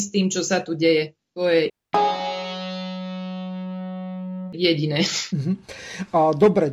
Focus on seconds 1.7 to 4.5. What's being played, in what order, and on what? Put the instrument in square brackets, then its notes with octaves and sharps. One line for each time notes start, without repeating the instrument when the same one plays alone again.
[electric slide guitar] F#3 C#5 [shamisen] G#4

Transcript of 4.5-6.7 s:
jediné. Mhm. Dobre,